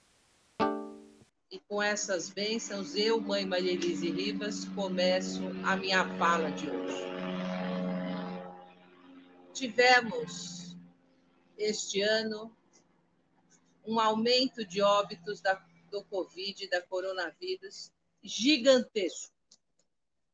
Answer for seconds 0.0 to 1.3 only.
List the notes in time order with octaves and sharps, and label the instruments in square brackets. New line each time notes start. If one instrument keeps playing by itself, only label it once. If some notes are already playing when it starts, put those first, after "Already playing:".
[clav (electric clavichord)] A3 D4 G4